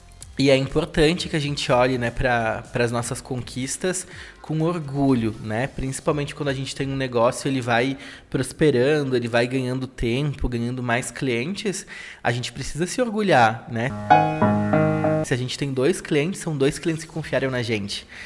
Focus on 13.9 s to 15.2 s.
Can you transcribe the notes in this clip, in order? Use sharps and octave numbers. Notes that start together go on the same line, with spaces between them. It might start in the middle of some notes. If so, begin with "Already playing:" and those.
Already playing: G#2
D#3 F#5 G#5
G#2
D#3
D#3